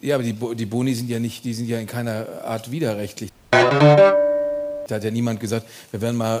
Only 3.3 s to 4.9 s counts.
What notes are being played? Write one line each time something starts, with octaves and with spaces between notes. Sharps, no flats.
A#2
B2
C#3
D3
G3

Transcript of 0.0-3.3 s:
Ja, aber die, die Boni sind ja nicht, die sind ja in keiner Art widerrechtlich.